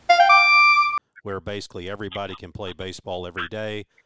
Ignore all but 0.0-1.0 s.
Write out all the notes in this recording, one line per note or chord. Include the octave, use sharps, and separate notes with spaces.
F5
G5
D6